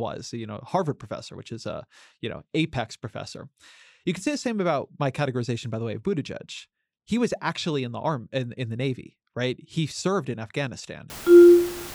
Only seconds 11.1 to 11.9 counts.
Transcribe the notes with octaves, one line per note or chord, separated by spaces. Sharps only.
F4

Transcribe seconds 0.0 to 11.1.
was, you know, Harvard professor, which is a, you know, apex professor. You could say the same about my categorization, by the way, of Buttigieg. He was actually in the arm in, in the Navy, right? He served in Afghanistan.